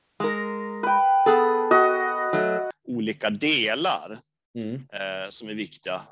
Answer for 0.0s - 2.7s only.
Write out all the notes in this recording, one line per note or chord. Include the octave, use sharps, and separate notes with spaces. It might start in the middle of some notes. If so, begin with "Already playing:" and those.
G#3 A#4
B4 G5
B3 G#4 A4
F#4 D#5 F#5
F#3 A3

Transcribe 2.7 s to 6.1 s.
olika delar mm. eh, som är viktiga.